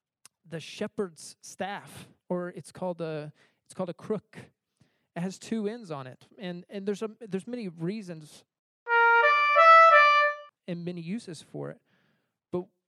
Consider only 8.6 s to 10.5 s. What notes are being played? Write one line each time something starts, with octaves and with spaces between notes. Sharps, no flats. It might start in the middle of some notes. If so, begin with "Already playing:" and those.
A#4
D5
E5
D5